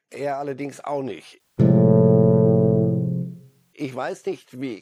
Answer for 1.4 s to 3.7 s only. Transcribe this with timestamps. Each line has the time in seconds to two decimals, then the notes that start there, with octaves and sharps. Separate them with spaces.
1.59 A2 C3 F3 G#3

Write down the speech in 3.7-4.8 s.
Ich weiß nicht, wie.